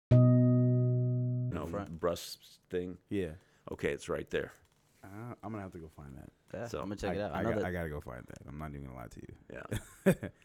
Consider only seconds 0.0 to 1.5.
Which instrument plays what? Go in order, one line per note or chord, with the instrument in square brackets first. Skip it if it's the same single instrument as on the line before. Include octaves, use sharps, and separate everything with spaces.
[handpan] B2 D#5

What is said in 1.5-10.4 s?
know, front. bus thing. Yeah. Okay, it's right there. Uh, I'm gonna have to go find that. Yeah, so I'm gonna check I, it out. I, I, got, I, gotta go find that. I'm not even gonna lie to you. Yeah.